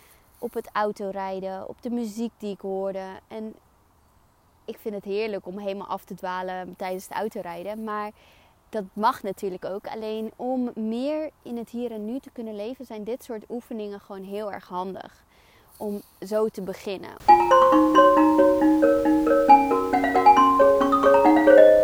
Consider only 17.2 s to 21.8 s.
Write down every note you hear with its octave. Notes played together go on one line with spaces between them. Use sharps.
F4 G#5
A#5
C5 C6
C#6
D#4 C#6
F#4 C#5 C6
D#4 A#5
F#4 C#5
D#4
A#4 C#5
D#4
A#4 C#5
C#4 G#5
F#4 A#4
C#4 F#5
F5
F#4 A#4 F#5
G#5
C#4 C6
G#4 C#5
C#4 C#6
D#6
G#4 C#5 C#6
A#5
D#4 F#5
F5
G#4 C5 C#5
D#5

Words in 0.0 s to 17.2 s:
op het autorijden, op de muziek die ik hoorde. En ik vind het heerlijk om helemaal af te dwalen tijdens het autorijden, maar dat mag natuurlijk ook. Alleen om meer in het hier en nu te kunnen leven, zijn dit soort oefeningen gewoon heel erg handig. Om zo te beginnen.